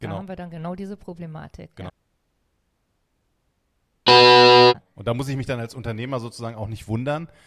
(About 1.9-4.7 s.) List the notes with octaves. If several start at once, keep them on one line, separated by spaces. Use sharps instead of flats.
F#4 B4